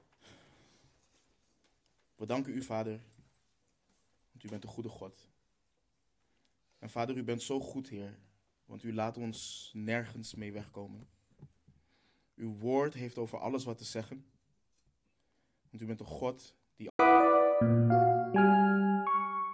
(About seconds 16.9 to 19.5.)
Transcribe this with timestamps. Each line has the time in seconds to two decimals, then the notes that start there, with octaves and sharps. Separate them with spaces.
16.99 E4 B4 F#5 B5 D6 D#6
17.20 D5
17.61 A#2
17.90 F#4 F5
18.34 G3 G#5 F6
19.07 C#6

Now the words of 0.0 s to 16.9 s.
We danken u, Vader, want u bent een goede God. En Vader, u bent zo goed, Heer, want u laat ons nergens mee wegkomen. Uw woord heeft over alles wat te zeggen. Want u bent een God die